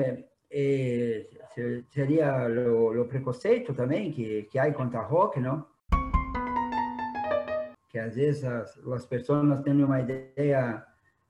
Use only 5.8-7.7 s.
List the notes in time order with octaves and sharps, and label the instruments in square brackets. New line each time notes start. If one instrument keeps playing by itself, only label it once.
[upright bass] C4 [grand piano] C#6
[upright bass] C4 [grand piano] C6
[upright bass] B3 [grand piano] B5
[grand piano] B5
A#5
A5
A#5
A5
G#5
D#5
D5
D#5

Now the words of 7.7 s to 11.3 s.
Que às vezes as, as pessoas têm uma ideia